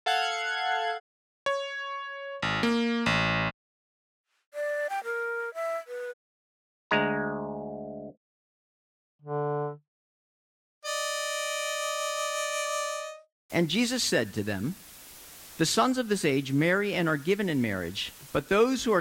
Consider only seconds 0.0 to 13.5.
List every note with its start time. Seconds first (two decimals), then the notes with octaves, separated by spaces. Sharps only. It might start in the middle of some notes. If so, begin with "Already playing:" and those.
0.06 A4 F5 F#5 F#6 G#6
1.46 C#5
2.42 G#1
2.63 A#3
3.06 A1
4.54 D5
4.90 G5
5.04 A#4
5.54 E5
5.87 B4
6.91 D2 G#3 A#5
9.22 D3
10.85 D5 D#5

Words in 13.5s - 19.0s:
And Jesus said to them, The sons of this age marry and are given in marriage, but those who are